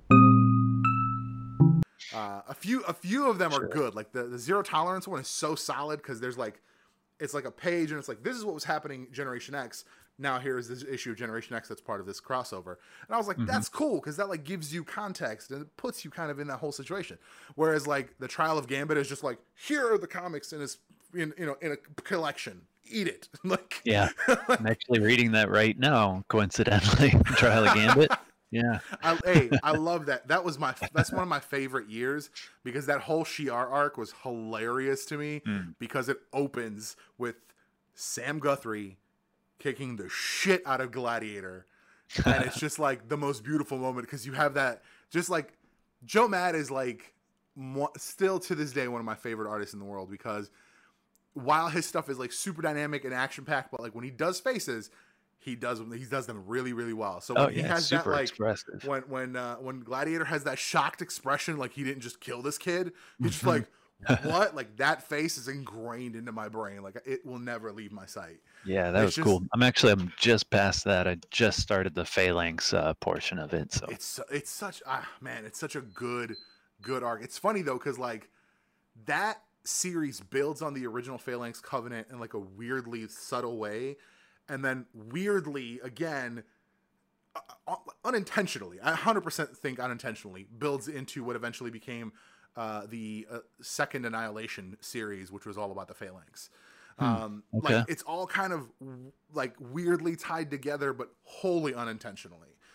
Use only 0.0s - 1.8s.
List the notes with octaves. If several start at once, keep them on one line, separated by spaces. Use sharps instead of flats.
A#2 G3 C4 D#6
E6
C#3 E3